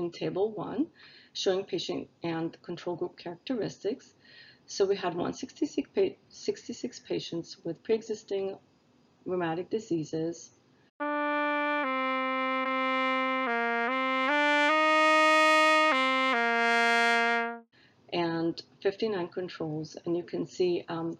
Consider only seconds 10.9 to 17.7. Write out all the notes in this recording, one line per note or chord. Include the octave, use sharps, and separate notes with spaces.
D4
C4
C4
A#3
C4
D4
D#4
C4
A#3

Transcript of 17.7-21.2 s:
and 59 controls. And you can see um,